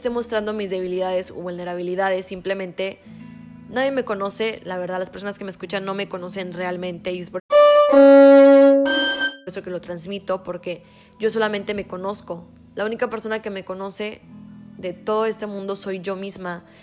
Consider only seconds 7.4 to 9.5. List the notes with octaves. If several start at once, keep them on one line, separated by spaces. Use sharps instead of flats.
D5
C#4
G6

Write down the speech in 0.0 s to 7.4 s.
esté mostrando mis debilidades o vulnerabilidades, simplemente nadie me conoce, la verdad las personas que me escuchan no me conocen realmente y es por